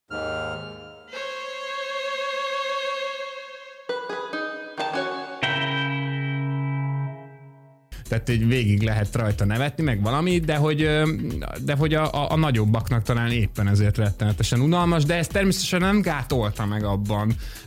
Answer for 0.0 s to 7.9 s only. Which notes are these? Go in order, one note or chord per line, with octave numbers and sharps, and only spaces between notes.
D#2 G#2 F6
C5 C#5
B4
G#4 B4
D#4
D#3 F4 A5
C#4 F#4 C#5
C#3 E4 A#4 G5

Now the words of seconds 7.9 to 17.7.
Tehát egy végig lehet rajta nevetni, meg valami, de hogy, de hogy a, a, a nagyobbaknak talán éppen ezért rettenetesen unalmas, de ez természetesen nem gátolta meg abban, jobban